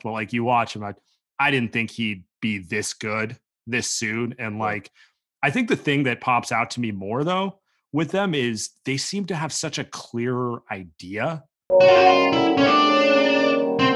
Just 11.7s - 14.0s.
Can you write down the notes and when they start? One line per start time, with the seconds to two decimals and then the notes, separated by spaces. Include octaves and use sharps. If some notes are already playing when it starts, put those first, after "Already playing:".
Already playing: D#3 F#3 B3
11.80 F#2 F#4
11.88 F4
11.95 F#4
12.06 D#3 G3 B3 F4
12.32 D3 E4
12.57 F3 A3 C4 C#4
12.66 D4
12.83 C#3
13.09 F3 A#3 C#4
13.35 D#3
13.61 G3 B3
13.79 C4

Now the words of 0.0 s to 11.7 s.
But like you watch him, I, I didn't think he'd be this good this soon. And like, I think the thing that pops out to me more though with them is they seem to have such a clearer idea